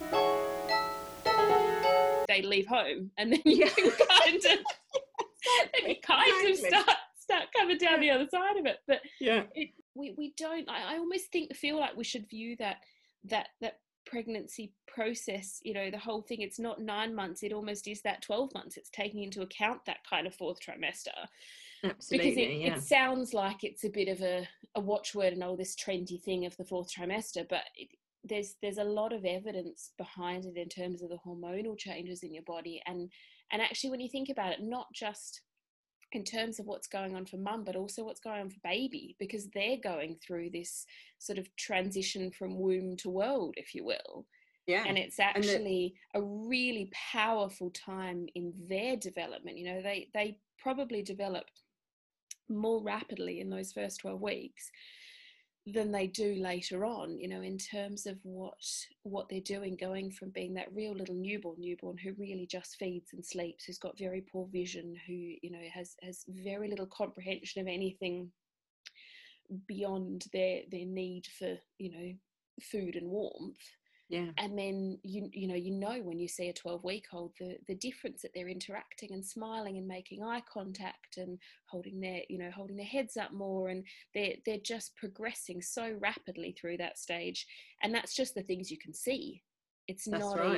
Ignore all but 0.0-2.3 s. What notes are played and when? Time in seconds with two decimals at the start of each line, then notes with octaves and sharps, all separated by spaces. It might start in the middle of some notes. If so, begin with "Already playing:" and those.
Already playing: D#4 E4 F#4
0.12 E4 G#4 C#5 F#5 A5 C#6
0.69 E5 A5 E6
1.25 A4 E5 A5 E6
1.38 G#4
1.49 F#4 A4
1.83 A4 C#5 F#5 A5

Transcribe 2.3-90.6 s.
they leave home and then you yeah. kind of then you kind of start start coming down the other side of it. But yeah, it, we we don't. I, I almost think feel like we should view that that that pregnancy process you know the whole thing it's not nine months it almost is that 12 months it's taking into account that kind of fourth trimester Absolutely, because it, yeah. it sounds like it's a bit of a, a watchword and all this trendy thing of the fourth trimester but it, there's there's a lot of evidence behind it in terms of the hormonal changes in your body and and actually when you think about it not just in terms of what's going on for mum, but also what's going on for baby, because they're going through this sort of transition from womb to world, if you will. Yeah. And it's actually and the- a really powerful time in their development. You know, they they probably develop more rapidly in those first 12 weeks than they do later on you know in terms of what what they're doing going from being that real little newborn newborn who really just feeds and sleeps who's got very poor vision who you know has has very little comprehension of anything beyond their their need for you know food and warmth yeah. And then you you know you know when you see a 12 week old the the difference that they're interacting and smiling and making eye contact and holding their you know holding their heads up more and they're they're just progressing so rapidly through that stage. And that's just the things you can see. It's that's not right.